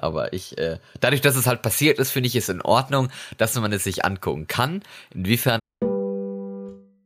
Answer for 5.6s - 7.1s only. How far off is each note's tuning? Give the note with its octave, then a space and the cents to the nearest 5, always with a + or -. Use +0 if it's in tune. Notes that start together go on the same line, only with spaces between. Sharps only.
G3 +10 B4 -15